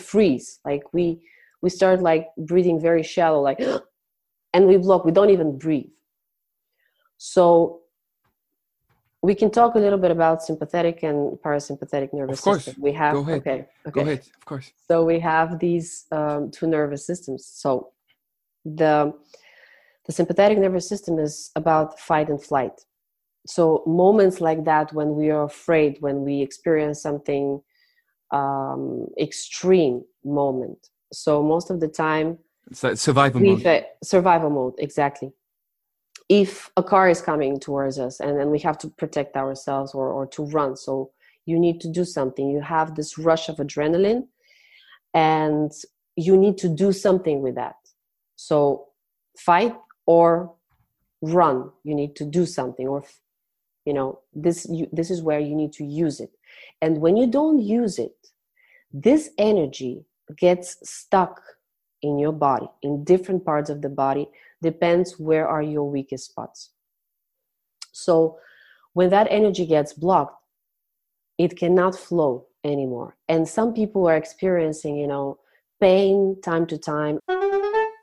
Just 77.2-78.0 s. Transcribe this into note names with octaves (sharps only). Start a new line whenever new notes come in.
F#4
G4
G4
G#4
A4